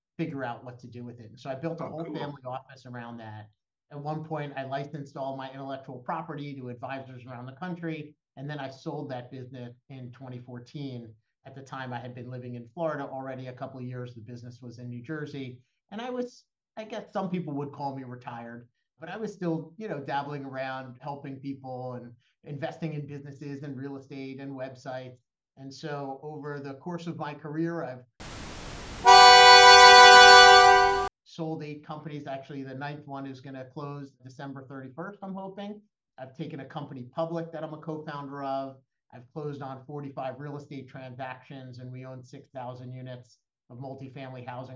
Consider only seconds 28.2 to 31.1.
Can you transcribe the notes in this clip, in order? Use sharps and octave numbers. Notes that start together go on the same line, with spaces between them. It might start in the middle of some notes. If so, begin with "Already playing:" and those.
G4 B4 F#5